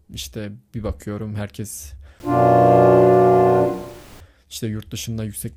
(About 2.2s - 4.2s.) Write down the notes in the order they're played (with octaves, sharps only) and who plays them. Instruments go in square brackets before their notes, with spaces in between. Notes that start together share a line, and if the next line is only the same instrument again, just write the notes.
[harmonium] F#2 B2 D4 F4